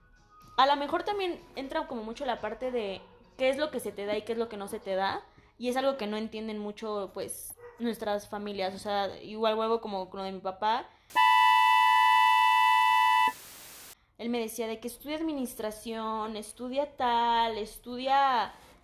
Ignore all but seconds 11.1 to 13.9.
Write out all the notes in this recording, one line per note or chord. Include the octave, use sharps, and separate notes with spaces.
A5 B5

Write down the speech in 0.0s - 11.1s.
a lo mejor también entra como mucho la parte de qué es lo que se te da y qué es lo que no se te da. Y es algo que no entienden mucho, pues, nuestras familias. O sea, igual huevo como con lo de mi papá.